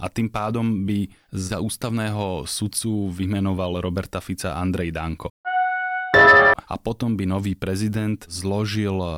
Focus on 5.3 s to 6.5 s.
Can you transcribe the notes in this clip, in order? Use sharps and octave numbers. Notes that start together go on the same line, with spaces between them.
F#5
E4 G#4 C#5 F5 A6
G3